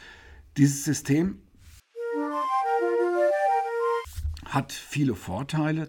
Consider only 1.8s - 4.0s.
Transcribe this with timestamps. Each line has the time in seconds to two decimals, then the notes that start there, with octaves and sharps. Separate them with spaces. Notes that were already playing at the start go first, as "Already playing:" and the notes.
1.96 A#4
2.13 D4
2.30 C6
2.47 G5
2.64 A#4
2.80 F4
2.97 F4
3.14 D5
3.31 G5
3.47 A#4
3.63 A#4
3.80 C6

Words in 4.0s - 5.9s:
hat viele Vorteile.